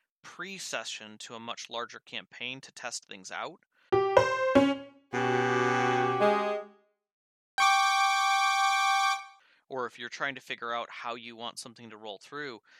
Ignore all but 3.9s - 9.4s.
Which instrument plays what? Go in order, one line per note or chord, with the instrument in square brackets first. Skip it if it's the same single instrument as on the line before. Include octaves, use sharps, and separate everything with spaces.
[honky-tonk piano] G4
C5
C#4
[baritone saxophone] B2 [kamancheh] C#4 F#4 [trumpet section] G4
[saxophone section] G#3
[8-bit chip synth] G5 C#6 D6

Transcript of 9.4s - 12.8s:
Or if you're trying to figure out how you want something to roll through,